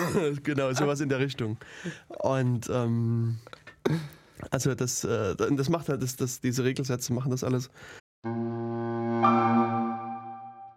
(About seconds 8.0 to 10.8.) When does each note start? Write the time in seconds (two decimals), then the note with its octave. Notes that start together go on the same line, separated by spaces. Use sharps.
8.25 A#2
9.23 G5 D6 E6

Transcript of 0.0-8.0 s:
genau, sowas in der Richtung. Und ähm, also das, äh, das macht halt, das, das, diese Regelsätze machen das alles.